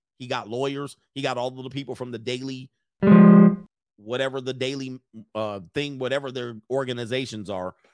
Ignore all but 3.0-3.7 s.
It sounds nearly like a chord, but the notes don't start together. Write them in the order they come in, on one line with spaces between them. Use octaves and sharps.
G3 G#3 F3